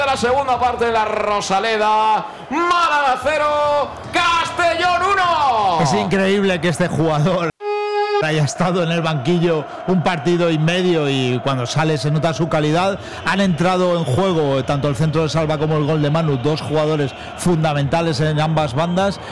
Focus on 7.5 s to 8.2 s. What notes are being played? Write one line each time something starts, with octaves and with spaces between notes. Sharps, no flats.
G#4